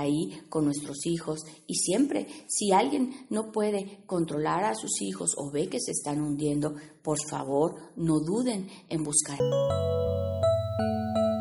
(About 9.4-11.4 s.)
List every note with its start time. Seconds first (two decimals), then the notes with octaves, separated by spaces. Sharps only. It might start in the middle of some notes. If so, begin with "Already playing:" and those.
Already playing: C#3 A3 B4
9.52 C#5
9.69 F#2 E5
10.06 F#2
10.42 A2 E5
10.79 A3 F#5
11.15 A3 E5